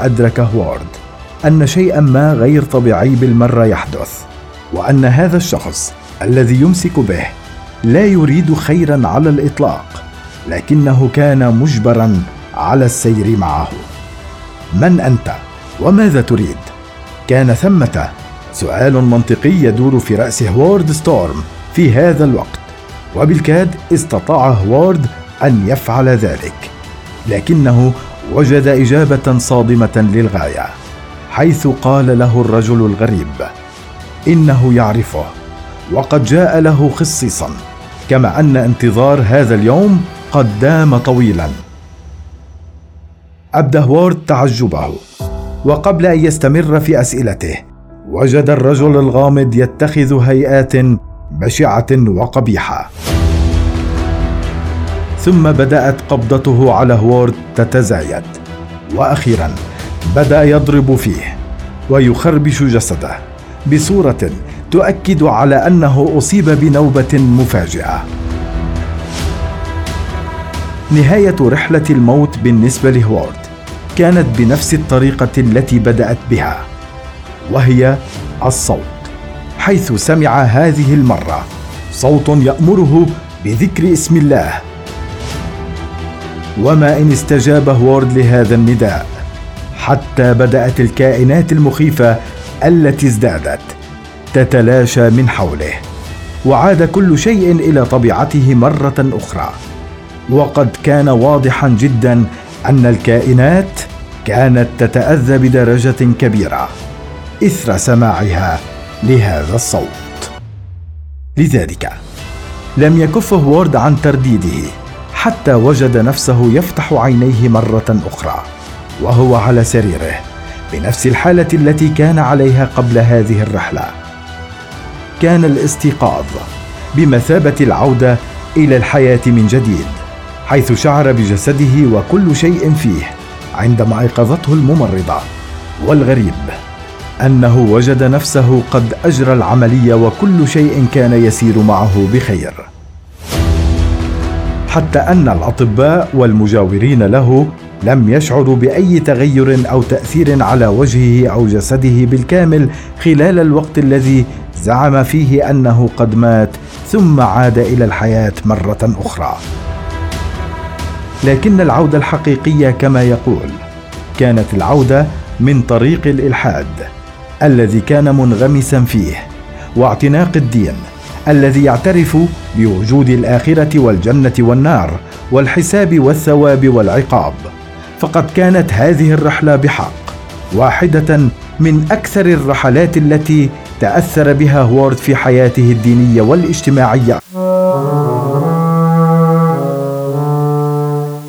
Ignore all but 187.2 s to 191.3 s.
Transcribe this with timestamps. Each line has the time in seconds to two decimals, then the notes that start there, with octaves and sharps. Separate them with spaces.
187.27 F#3
187.72 C#3
187.83 D3
188.03 B2
188.20 C#3
188.33 D3
188.40 E3
189.52 C#3
190.08 D3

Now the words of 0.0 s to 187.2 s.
أدرك هوارد أن شيئا ما غير طبيعي بالمرة يحدث وأن هذا الشخص الذي يمسك به لا يريد خيرا على الإطلاق لكنه كان مجبرا على السير معه. من أنت؟ وماذا تريد؟ كان ثمة سؤال منطقي يدور في رأس هوارد ستورم في هذا الوقت وبالكاد استطاع هوارد أن يفعل ذلك لكنه وجد إجابة صادمة للغاية حيث قال له الرجل الغريب إنه يعرفه وقد جاء له خصيصا كما أن انتظار هذا اليوم قد دام طويلا. أبدى هوارد تعجبه وقبل أن يستمر في أسئلته وجد الرجل الغامض يتخذ هيئات بشعة وقبيحة. ثم بدأت قبضته على هوارد تتزايد. وأخيرا بدأ يضرب فيه ويخربش جسده بصورة تؤكد على أنه أصيب بنوبة مفاجئة. نهاية رحلة الموت بالنسبة لهوارد كانت بنفس الطريقة التي بدأت بها. وهي الصوت حيث سمع هذه المرة صوت يأمره بذكر اسم الله. وما إن استجاب هوارد لهذا النداء حتى بدأت الكائنات المخيفة التي ازدادت تتلاشى من حوله وعاد كل شيء إلى طبيعته مرة أخرى. وقد كان واضحا جدا أن الكائنات كانت تتأذى بدرجة كبيرة. إثر سماعها لهذا الصوت. لذلك لم يكف هوارد عن ترديده حتى وجد نفسه يفتح عينيه مرة أخرى وهو على سريره بنفس الحالة التي كان عليها قبل هذه الرحلة. كان الاستيقاظ بمثابة العودة إلى الحياة من جديد حيث شعر بجسده وكل شيء فيه عندما أيقظته الممرضة والغريب. أنه وجد نفسه قد أجرى العملية وكل شيء كان يسير معه بخير. حتى أن الأطباء والمجاورين له لم يشعروا بأي تغير أو تأثير على وجهه أو جسده بالكامل خلال الوقت الذي زعم فيه أنه قد مات ثم عاد إلى الحياة مرة أخرى. لكن العودة الحقيقية كما يقول كانت العودة من طريق الإلحاد. الذي كان منغمسا فيه واعتناق الدين الذي يعترف بوجود الآخرة والجنة والنار والحساب والثواب والعقاب. فقد كانت هذه الرحلة بحق واحدة من أكثر الرحلات التي تأثر بها هوارد في حياته الدينية والاجتماعية